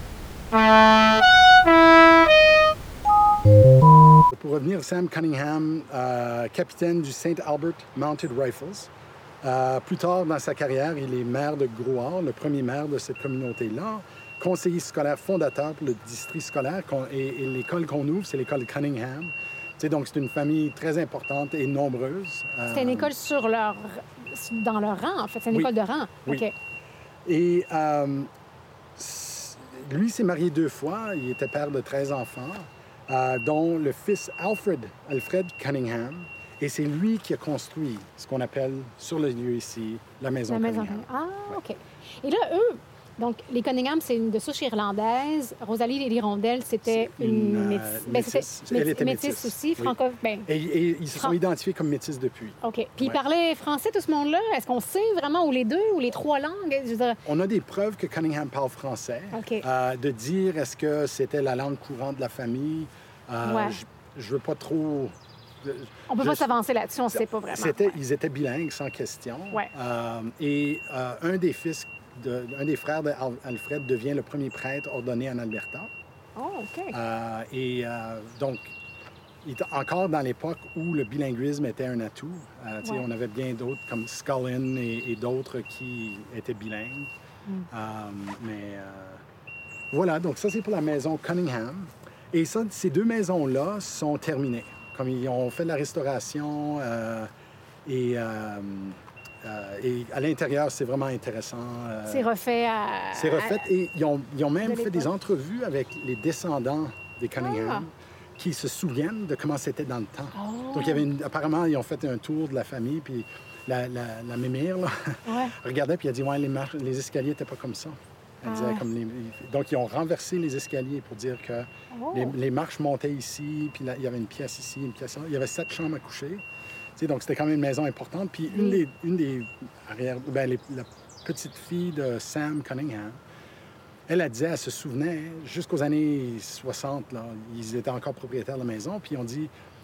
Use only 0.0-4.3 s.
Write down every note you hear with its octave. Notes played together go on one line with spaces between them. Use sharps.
A3
F#5
E4
D#5
G#5 D#6
G#2 C5
C3
D#3 B5